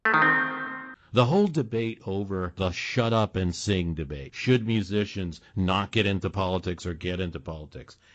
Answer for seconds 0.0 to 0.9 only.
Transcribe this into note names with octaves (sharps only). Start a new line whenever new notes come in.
A3
D#3
C4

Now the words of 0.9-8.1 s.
the whole debate over the shut up and sing debate. Should musicians not get into politics or get into politics?